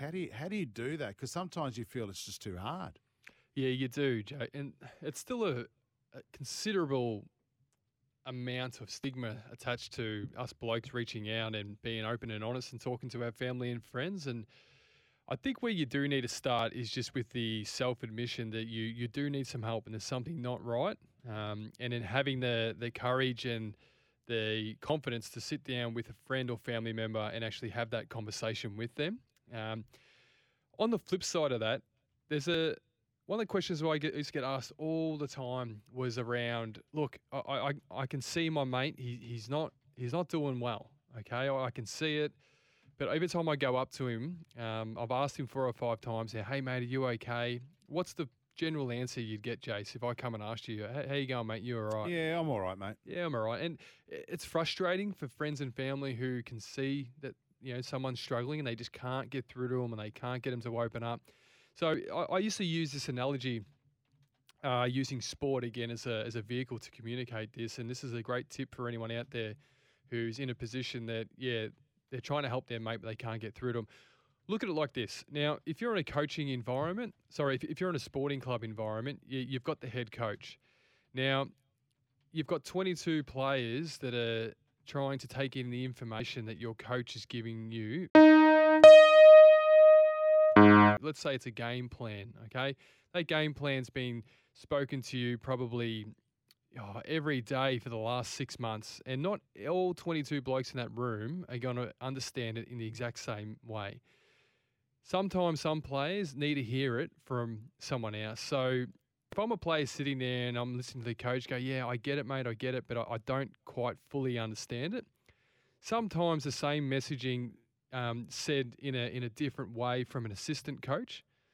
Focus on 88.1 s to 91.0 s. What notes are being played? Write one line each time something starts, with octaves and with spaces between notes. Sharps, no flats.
D#4
D#5
G#2